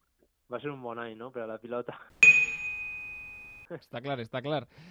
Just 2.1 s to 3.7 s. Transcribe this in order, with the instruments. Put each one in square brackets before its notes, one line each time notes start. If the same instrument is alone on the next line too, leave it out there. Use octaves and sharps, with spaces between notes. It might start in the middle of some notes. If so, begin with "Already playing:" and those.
[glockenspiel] D#7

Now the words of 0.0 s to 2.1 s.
va ser un bon no?, per a la pilota.